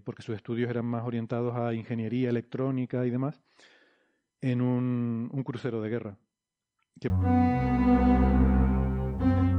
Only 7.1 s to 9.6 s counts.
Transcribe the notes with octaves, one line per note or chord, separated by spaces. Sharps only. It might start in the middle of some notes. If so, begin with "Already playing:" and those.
Already playing: F#2
B3
C2 C3
F#2 C4